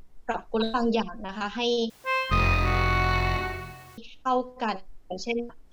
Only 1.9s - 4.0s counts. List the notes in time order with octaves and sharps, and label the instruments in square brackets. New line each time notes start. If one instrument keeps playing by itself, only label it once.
[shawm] C5
[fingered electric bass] F1 [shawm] D#6
[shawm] F#4